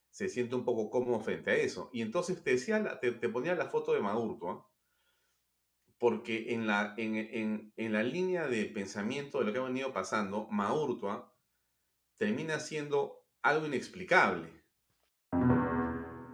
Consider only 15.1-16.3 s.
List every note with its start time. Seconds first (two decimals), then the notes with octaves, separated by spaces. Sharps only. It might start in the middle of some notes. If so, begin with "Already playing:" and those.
15.32 F2
15.41 B2
15.50 E2